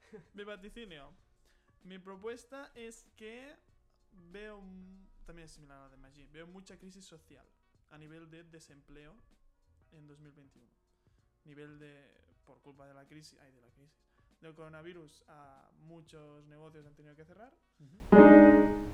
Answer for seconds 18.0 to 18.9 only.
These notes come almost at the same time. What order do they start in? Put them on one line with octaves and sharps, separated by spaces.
G#3 D4 D#4